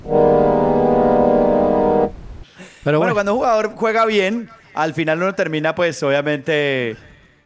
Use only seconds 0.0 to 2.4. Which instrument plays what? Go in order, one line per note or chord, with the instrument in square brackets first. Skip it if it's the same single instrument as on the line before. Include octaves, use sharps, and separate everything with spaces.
[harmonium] D#3 G3 G#3 A#3 B3